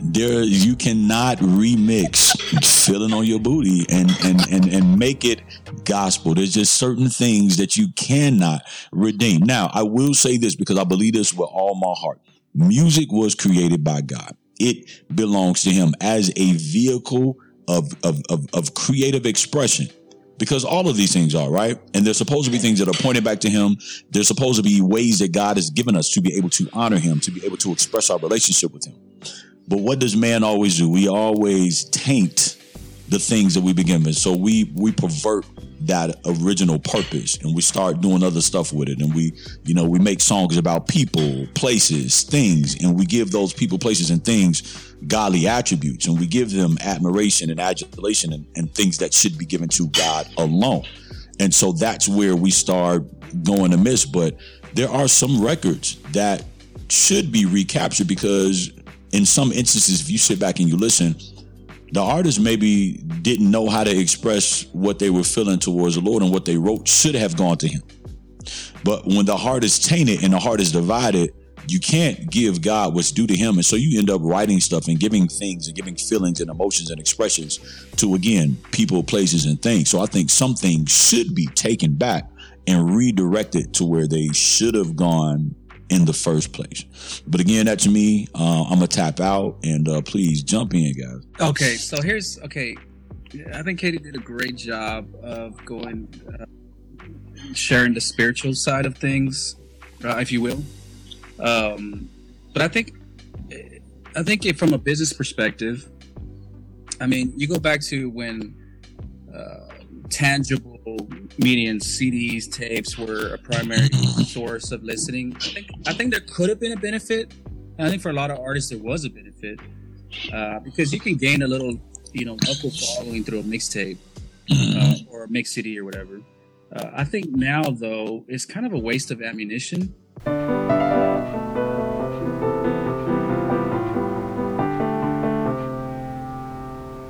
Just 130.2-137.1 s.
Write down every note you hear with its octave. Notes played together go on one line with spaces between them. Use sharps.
D3 D5
G3 B3
D3 E5
F5
G3 B3 D5
E5
B2
A3
B2 B4
A3
C3
E3 B3
C3 A4
E3 B3
C3
E3 G3 B3
C3 F4
E3 G3 B3 G4
A2 F4
G3 B3
A2
G3 B3
D3 G4
A3
D3
A3
C3